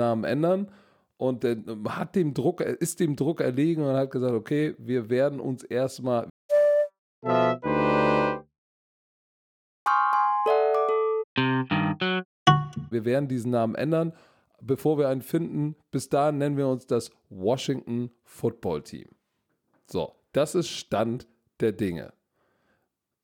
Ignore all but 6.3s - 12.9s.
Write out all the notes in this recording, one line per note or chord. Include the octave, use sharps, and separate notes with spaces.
D5
B2 F3 A4 E5
D2 D4 D#4 G4 B4 C5
G#5 C6 C#6 D#6 F6 G6
G#5 C6
A4 D5 E5 F#5
D6
A4
C3
G2 D#3
F#3
F#4